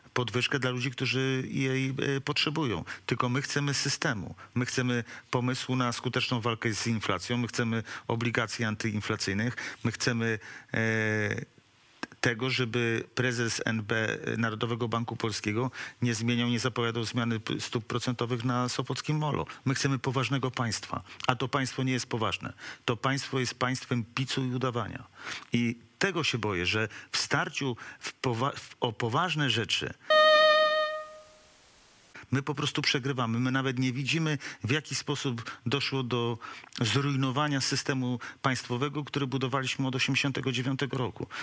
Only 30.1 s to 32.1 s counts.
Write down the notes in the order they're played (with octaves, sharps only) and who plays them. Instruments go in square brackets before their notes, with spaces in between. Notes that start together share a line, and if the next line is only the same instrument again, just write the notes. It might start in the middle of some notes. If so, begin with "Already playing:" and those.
Already playing: [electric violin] D#5